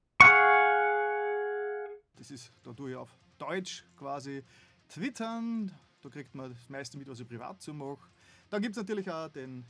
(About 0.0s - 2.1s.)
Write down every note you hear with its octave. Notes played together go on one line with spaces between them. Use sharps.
G#4 F5 F#5 C#6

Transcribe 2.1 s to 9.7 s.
Das ist, da tue ich auf Deutsch quasi twittern. Da kriegt man das meiste mit, was ich privat so mache. Dann gibt es natürlich auch den